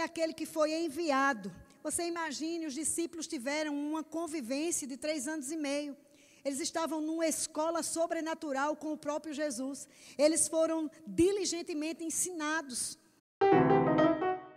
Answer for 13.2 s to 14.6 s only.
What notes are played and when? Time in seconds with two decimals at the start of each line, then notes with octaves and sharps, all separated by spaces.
13.41 G4
13.52 D2 C3 E3 F#4
13.70 G4
13.87 D#4
13.98 D#4
14.04 E4
14.21 F#4